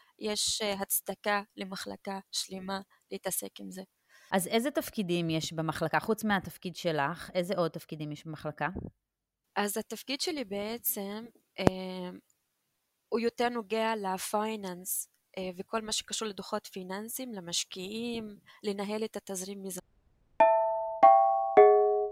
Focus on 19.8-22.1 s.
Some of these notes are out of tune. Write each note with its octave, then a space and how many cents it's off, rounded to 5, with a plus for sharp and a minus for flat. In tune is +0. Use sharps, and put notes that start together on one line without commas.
E5 +0 A5 +15
E5 +25 G5 +0 C#6 +0
G#4 +0 D#5 +30 F#5 +0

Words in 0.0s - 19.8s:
יש אה, הצדקה למחלקה שלמה להתעסק עם זה. אז איזה תפקידים יש במחלקה? חוץ מהתפקיד שלך, איזה עוד תפקידים יש במחלקה? אז התפקיד שלי בעצם אה, הוא יותר נוגע ל-finance אה, וכל מה שקשור לדוחות פיננסיים, למשקיעים, לנהל את התזרים